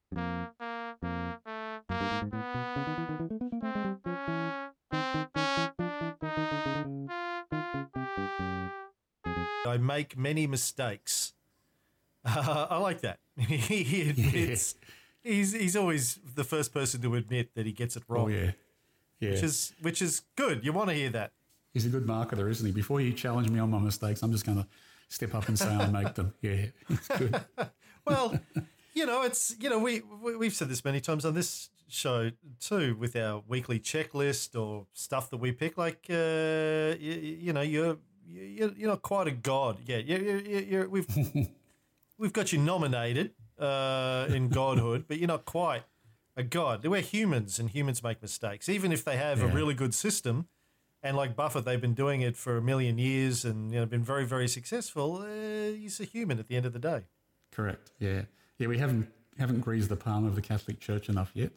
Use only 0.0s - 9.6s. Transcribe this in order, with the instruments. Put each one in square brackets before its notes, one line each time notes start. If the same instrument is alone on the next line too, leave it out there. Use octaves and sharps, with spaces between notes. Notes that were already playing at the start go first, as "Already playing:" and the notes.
[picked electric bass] F#2
[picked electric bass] F2 [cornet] A#3
[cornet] A#3
[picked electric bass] F2 [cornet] A#3
[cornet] A3
[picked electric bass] F#2 [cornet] A#3
[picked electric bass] G2
G#2
G#2
[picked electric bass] A2 [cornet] B3
[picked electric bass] B2
C#3
D#3
E3
D#3
E3
A3
B3
A#3
[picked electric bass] A3 [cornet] C4
[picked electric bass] G#3
G3
[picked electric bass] F3 [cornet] C#4
[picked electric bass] E3
[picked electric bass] D#3 [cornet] C4
[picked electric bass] D#3
[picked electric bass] D#3 [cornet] C#4
[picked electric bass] E3
[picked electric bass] F3 [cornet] D4
[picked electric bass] E3
[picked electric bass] D#3 [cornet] D#4
[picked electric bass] D#3
D3
C#3
D3
C#3
[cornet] F4
[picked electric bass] D#3 [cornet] F4
[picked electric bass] C#3
[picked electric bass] C3 [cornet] G4
[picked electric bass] G2
F#2
[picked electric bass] F2 [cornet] G#4
[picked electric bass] F2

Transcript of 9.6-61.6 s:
"I make many mistakes." Uh, I like that. he admits. Yeah he's he's always the first person to admit that he gets it wrong. Oh yeah, yeah. Which is which is good. You want to hear that. He's a good marketer, isn't he? Before you challenge me on my mistakes, I'm just going to step up and say I make them. Yeah, it's good. well, you know, it's you know we, we have said this many times on this show too with our weekly checklist or stuff that we pick. Like uh, you, you know, you're you're, you're not quite a god. Yeah, you're, you're, you're we've we've got you nominated uh, in godhood, but you're not quite a god. We're humans, and humans make mistakes, even if they have yeah. a really good system. And like Buffett, they've been doing it for a million years, and you know, been very, very successful. Uh, he's a human at the end of the day. Correct. Yeah. Yeah. We haven't haven't greased the palm of the Catholic Church enough yet.